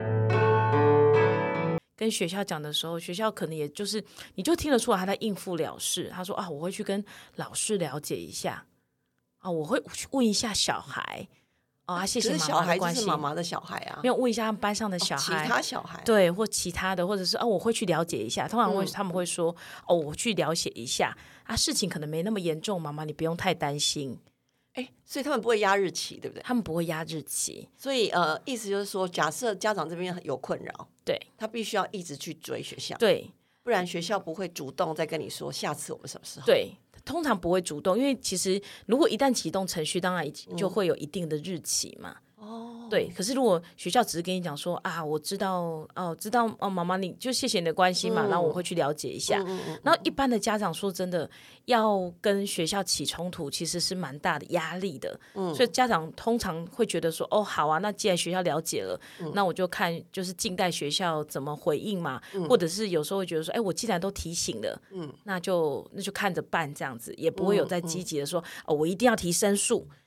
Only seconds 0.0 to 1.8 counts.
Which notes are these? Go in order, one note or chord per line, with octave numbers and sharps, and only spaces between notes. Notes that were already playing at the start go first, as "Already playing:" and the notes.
Already playing: A2 F#3 B3 E4
A3 F#4
D3
F#3 B3 E4 A4
E3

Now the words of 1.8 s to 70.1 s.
跟学校讲的时候，学校可能也就是，你就听得出来他在应付了事。他说啊，我会去跟老师了解一下，啊，我会去问一下小孩，啊，谢谢妈妈的关心。妈妈的小孩啊，没有问一下班上的小孩，其他小孩，对，或其他的，或者是哦，我会去了解一下。通常会他们会说，哦，我去了解一下，啊，事情可能没那么严重，妈妈你不用太担心。哎，所以他们不会压日期，对不对？他们不会压日期，所以呃，意思就是说，假设家长这边有困扰，对他必须要一直去追学校，对，不然学校不会主动再跟你说下次我们什么时候。对，通常不会主动，因为其实如果一旦启动程序，当然就会有一定的日期嘛。哦，对，可是如果学校只是跟你讲说啊，我知道哦，知道哦，妈妈你就谢谢你的关心嘛，然后我会去了解一下。然后一般的家长说真的，要跟学校起冲突，其实是蛮大的压力的。嗯，所以家长通常会觉得说，哦，好啊，那既然学校了解了，那我就看就是近代学校怎么回应嘛，或者是有时候会觉得说，哎，我既然都提醒了，嗯，那就那就看着办这样子，也不会有再积极的说，哦，我一定要提申诉。